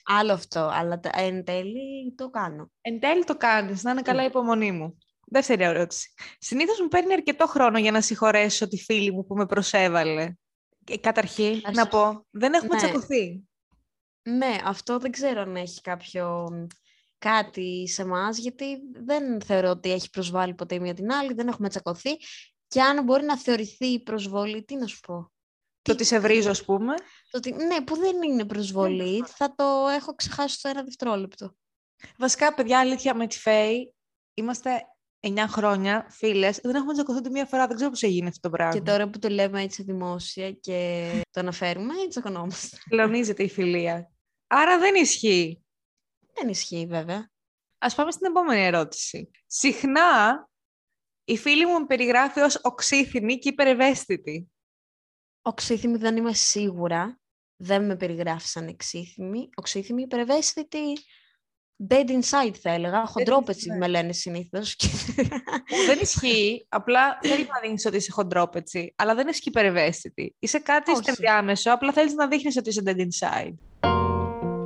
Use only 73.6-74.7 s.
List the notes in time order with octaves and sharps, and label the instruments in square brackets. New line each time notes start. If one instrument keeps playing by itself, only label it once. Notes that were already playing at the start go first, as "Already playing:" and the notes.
[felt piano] F1 F#4 C6 [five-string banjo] A#3
[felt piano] F3 F4 A#4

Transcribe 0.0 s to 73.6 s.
Άλλο αυτό, αλλά τα- εν τέλει το κάνω. Εν τέλει το κάνεις, να είναι καλά η υπομονή μου. Δεύτερη ερώτηση. Συνήθως μου παίρνει αρκετό χρόνο για να συγχωρέσω τη φίλη μου που με προσέβαλε. Και καταρχήν, Ας- να πω, δεν έχουμε Ναι. τσακωθεί. Ναι, αυτό δεν ξέρω αν έχει κάποιο μ, κάτι σε εμάς, γιατί δεν θεωρώ ότι έχει προσβάλει ποτέ η μία την άλλη, δεν έχουμε τσακωθεί. Και αν μπορεί να θεωρηθεί προσβολή, τι να σου πω. Το ότι σε βρίζω, ας πούμε. Το ότι, ναι, που δεν είναι προσβολή, θα το έχω ξεχάσει στο ένα δευτερόλεπτο. Βασικά, παιδιά, αλήθεια, με τη Φέη είμαστε 9 χρόνια φίλες. Δεν έχουμε τσακωθεί ούτε μία φορά. Δεν ξέρω πώς έγινε αυτό το πράγμα. Και τώρα που το λέμε έτσι δημόσια και το αναφέρουμε, έτσι τσακωνόμαστε. Κλονίζεται η φιλία. Άρα δεν ισχύει. Δεν ισχύει βέβαια. Ας πάμε στην επόμενη ερώτηση. Συχνά η φίλη μου με περιγράφει ως οξύθυμη και υπερευαίσθητη. Οξύθυμη δεν είμαι σίγουρα. Δεν με περιγράφει σαν εξύθυμη. Οξύθυμη, υπερευαίσθητη. Dead inside θα έλεγα. Χοντρόπετσι ναι. με λένε συνήθως. δεν ισχύει. Απλά θέλει να δείχνει ότι είσαι χοντρόπετσι, αλλά δεν είσαι και υπερευαίσθητη. Είσαι κάτι Όχι. στο ενδιάμεσο, απλά θέλεις να δείχνεις ότι είσαι dead inside.